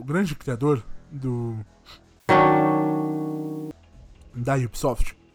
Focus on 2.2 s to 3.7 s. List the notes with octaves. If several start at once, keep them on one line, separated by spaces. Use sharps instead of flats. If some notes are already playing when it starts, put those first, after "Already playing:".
D#3 F#3 C#4 D4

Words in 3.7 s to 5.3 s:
da Ubisoft